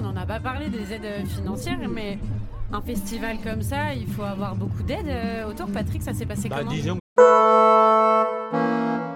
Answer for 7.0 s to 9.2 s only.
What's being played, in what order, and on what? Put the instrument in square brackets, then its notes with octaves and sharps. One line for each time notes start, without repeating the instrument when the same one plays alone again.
[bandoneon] A3 A4 [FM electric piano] B4
[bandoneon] E3 A#3 C#4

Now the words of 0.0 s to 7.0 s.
on n'en a pas parlé des aides financières, mais un festival comme ça, il faut avoir beaucoup d'aides euh, autour. Patrick, ça s'est passé Bah, comment? disons